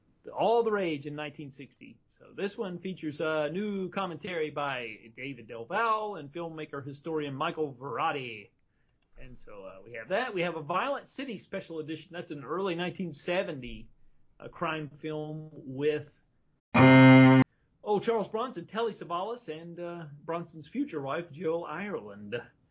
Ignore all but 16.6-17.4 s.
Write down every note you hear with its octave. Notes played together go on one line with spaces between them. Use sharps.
C3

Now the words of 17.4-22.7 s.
oh Charles Bronson, Telly Savalas, and uh, Bronson's future wife Jill Ireland.